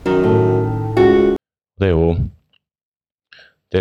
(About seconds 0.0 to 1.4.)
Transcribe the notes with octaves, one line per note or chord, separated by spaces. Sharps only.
F#2 D#3
A2
C#2 F#4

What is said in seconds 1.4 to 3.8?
Det er jo Det